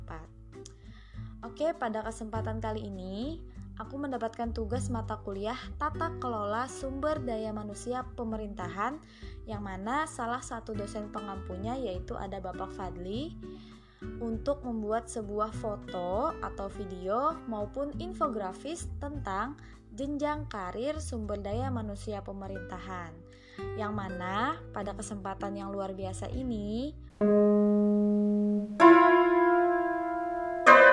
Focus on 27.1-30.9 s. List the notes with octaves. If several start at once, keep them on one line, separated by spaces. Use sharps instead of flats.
G#3
E4 F4
B4 C5 D5 D#5